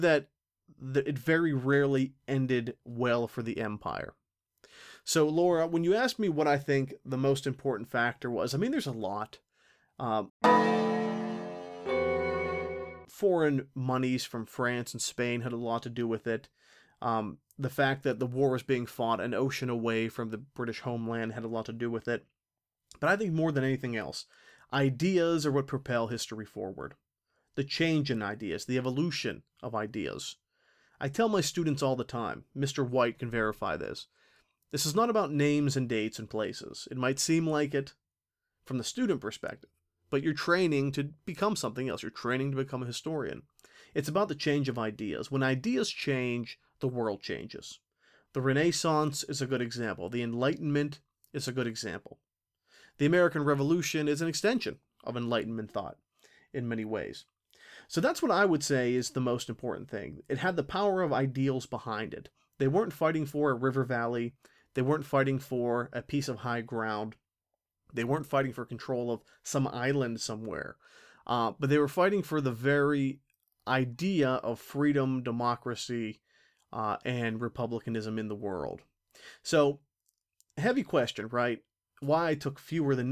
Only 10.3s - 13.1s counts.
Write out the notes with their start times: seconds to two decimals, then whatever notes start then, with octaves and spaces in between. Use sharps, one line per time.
10.44 F2 D3 A3 D#4 F4 B4
11.86 E2 B3 F#4 G4 C5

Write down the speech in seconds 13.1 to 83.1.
foreign monies from France and Spain had a lot to do with it. Um, the fact that the war was being fought an ocean away from the British homeland had a lot to do with it. But I think more than anything else, ideas are what propel history forward. The change in ideas, the evolution of ideas. I tell my students all the time, Mr. White can verify this. This is not about names and dates and places. It might seem like it from the student perspective, but you're training to become something else. You're training to become a historian. It's about the change of ideas. When ideas change, the world changes. The Renaissance is a good example. The Enlightenment is a good example. The American Revolution is an extension of Enlightenment thought in many ways. So that's what I would say is the most important thing. It had the power of ideals behind it. They weren't fighting for a river valley. They weren't fighting for a piece of high ground. They weren't fighting for control of some island somewhere. Uh, but they were fighting for the very idea of freedom, democracy, uh, and republicanism in the world. So, heavy question, right? Why I took fewer than